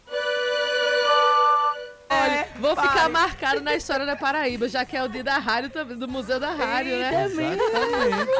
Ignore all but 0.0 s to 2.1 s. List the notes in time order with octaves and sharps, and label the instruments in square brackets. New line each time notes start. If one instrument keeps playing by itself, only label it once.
[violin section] B4 D5 F#6
[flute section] A5 D6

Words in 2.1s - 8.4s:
Olha, vou pai. ficar marcado na história da Paraíba, já que é o dia da rádio também, do Museu da Rádio, né? Exatamente.